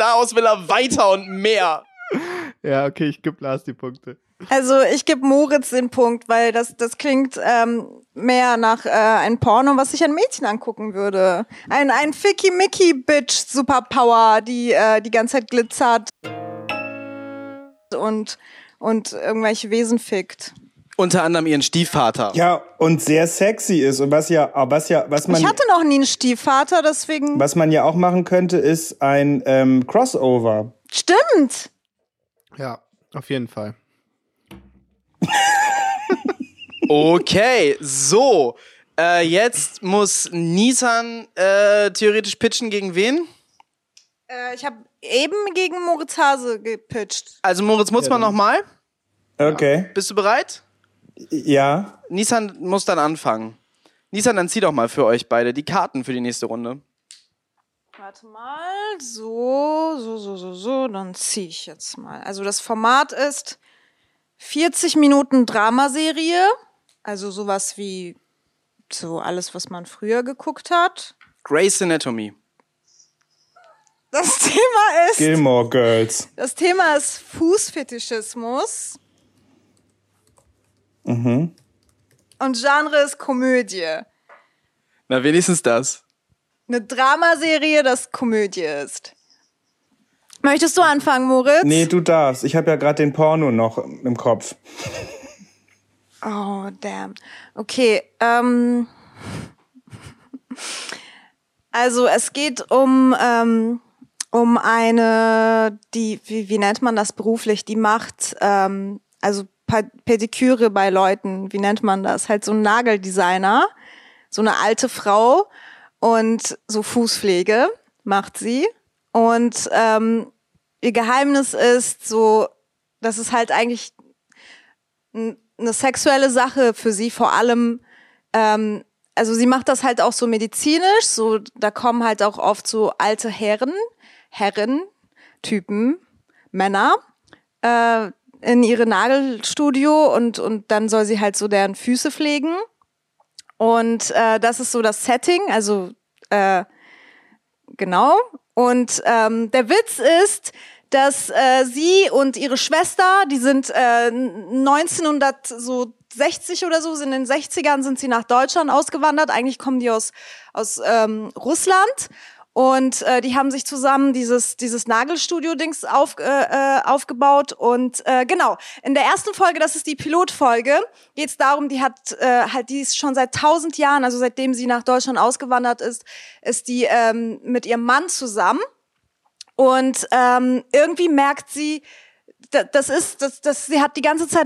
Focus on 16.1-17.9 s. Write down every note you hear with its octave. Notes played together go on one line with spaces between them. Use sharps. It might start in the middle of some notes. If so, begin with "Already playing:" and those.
A2 D#3 C5 F5
C#4 D#5 G#5 E6 E7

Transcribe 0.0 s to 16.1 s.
da aus will er weiter und mehr. Ja, okay, ich gebe Lars die Punkte. Also ich gebe Moritz den Punkt, weil das, das klingt ähm, mehr nach äh, ein Porno, was sich ein Mädchen angucken würde. Ein, ein Ficky-Mickey-Bitch Superpower, die äh, die ganze Zeit glitzert